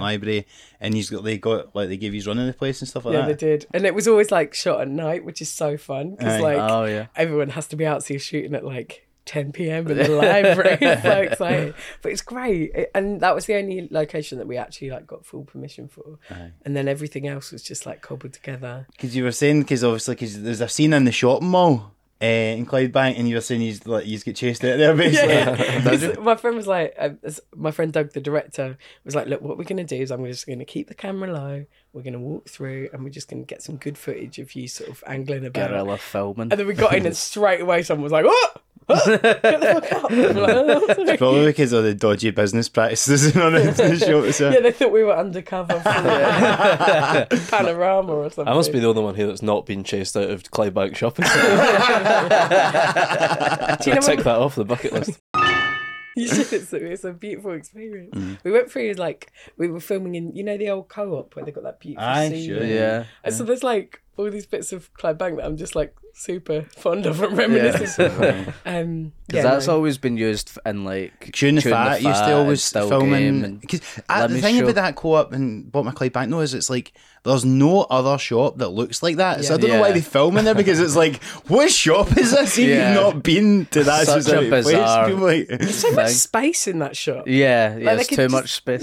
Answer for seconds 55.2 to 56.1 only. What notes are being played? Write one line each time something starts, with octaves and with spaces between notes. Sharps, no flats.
D#6 A6 C#7 E7 F#7